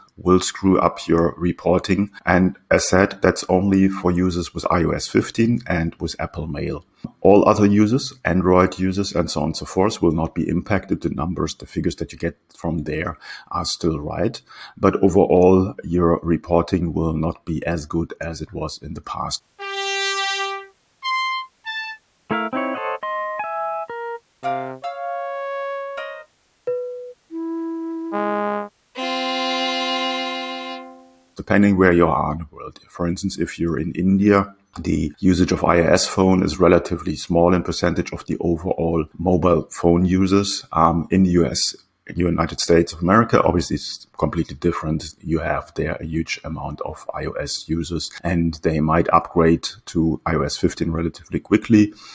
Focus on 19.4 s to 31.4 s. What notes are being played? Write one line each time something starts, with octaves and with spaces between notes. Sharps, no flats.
G4
C6
A5
A3 E4 A#4 E5 F5
C4 D#4 E4 C#5
A4 C5 C#5 D#5 F#5
D#5 C6
E5 G#5
A#4
C3 A#4 F5 D6
C#5 F5 E6 F6
A#4 C5 D#5
B4
E4
G#3
C4 F4